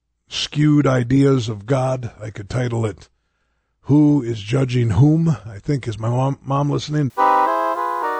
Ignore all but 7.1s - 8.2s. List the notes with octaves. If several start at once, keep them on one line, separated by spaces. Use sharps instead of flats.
C4 D#4 G4 B4
E4 G#4 C5
F4 G#4 B4
D#4 F#4 A#4 D5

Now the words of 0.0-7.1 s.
skewed ideas of God. I could title it who is judging whom. I think is my mom, mom listening.